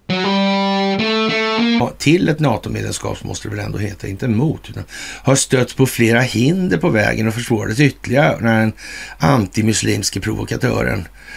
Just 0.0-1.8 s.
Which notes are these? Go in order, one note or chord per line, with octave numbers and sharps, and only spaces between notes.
F#3
G3
A3
A3
A#3